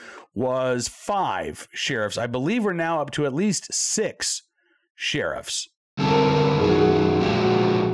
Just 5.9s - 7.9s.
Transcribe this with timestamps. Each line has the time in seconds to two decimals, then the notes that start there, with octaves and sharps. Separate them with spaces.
5.99 D3 G3 C4 E4 G4 A4
6.09 A#4
6.18 B4
6.29 A#4
6.44 B4
6.59 F#2 D#3 F#3 G#4
6.69 F#4
6.80 G#4
7.20 A#2 F3 G#3 G4
7.35 F#4